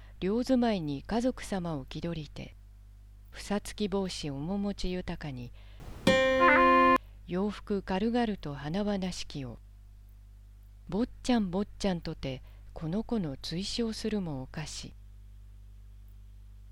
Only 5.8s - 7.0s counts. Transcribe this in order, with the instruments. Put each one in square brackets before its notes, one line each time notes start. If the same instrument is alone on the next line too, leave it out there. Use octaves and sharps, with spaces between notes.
[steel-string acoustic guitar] C4
[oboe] F4
D4
F4